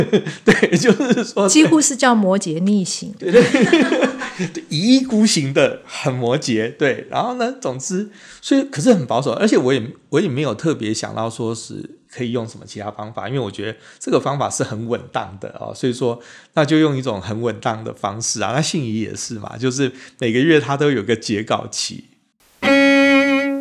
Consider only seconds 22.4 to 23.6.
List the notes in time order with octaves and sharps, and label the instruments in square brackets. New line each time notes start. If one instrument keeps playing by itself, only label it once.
[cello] C#4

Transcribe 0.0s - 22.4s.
对，就是说几乎是叫摩羯逆行，对对，一意孤行的很摩羯，对。然后呢，总之，所以可是很保守，而且我也我也没有特别想到说是可以用什么其他方法，因为我觉得这个方法是很稳当的哦，所以说那就用一种很稳当的方式啊。那信仪也是嘛，就是每个月他都有个截稿期，